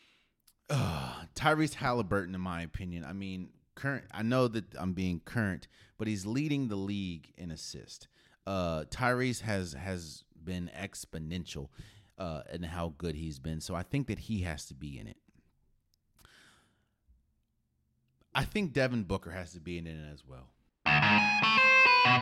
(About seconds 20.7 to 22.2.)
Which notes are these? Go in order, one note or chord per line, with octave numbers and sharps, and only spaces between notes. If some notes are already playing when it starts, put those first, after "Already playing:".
D2
G#2
G#5
A3
C5
B4
B2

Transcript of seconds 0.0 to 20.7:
Tyrese Halliburton, in my opinion, I mean, current. I know that I'm being current, but he's leading the league in assist. Uh, Tyrese has has been exponential uh, in how good he's been, so I think that he has to be in it. I think Devin Booker has to be in it as well.